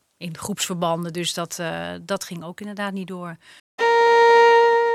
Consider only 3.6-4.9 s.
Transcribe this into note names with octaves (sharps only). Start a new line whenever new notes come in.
A#4